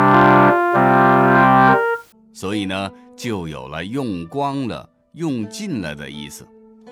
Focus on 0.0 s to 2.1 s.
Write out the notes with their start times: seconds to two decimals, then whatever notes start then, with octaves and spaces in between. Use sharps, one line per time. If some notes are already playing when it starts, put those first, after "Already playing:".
Already playing: C3 G3 D4
0.12 F4
0.73 C3 G3 C4
1.35 G4
1.67 A#4